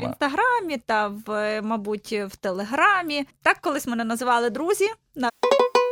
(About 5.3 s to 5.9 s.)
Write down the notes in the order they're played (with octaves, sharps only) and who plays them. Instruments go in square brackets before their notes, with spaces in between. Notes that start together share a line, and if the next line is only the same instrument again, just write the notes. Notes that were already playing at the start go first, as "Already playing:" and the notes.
[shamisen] B4
C#5
B4
B4